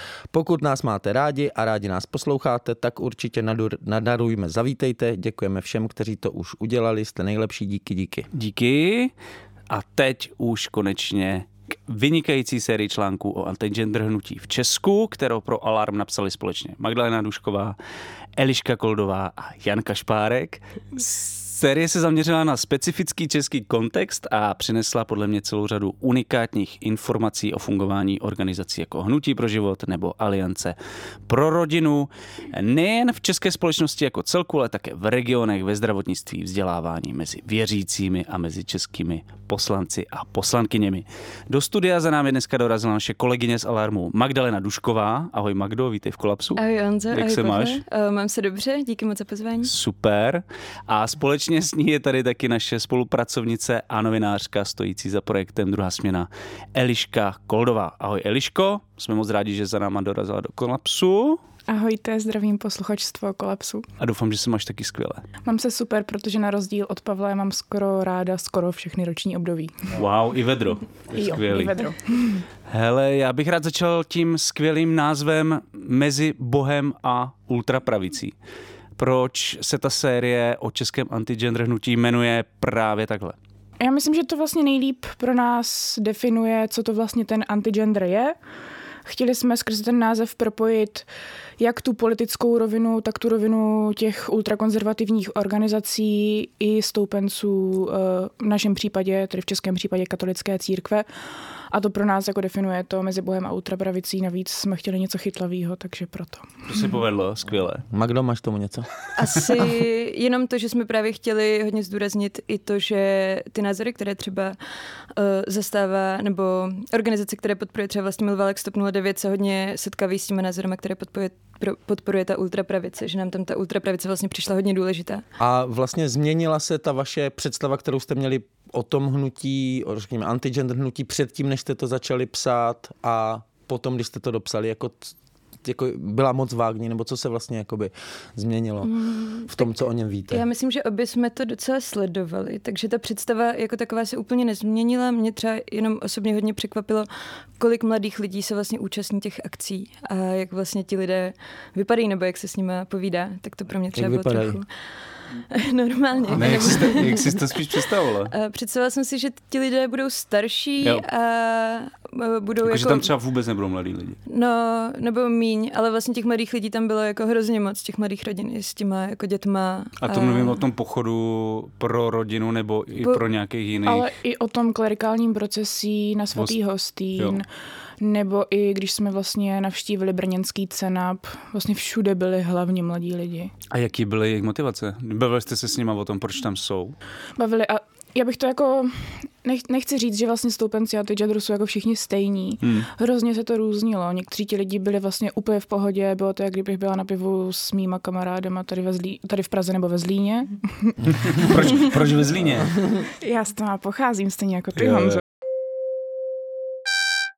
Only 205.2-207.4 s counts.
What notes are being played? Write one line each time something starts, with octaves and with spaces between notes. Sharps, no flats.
C5
G5